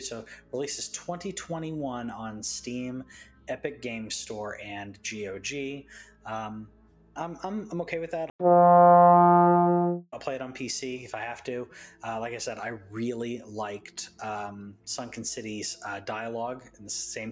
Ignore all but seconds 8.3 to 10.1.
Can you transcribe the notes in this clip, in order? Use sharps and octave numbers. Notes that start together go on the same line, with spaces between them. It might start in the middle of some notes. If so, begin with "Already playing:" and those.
F3